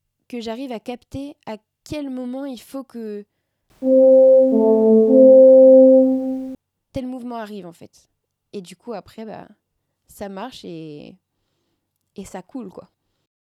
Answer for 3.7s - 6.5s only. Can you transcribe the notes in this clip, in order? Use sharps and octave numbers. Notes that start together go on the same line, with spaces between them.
C4
A3
C4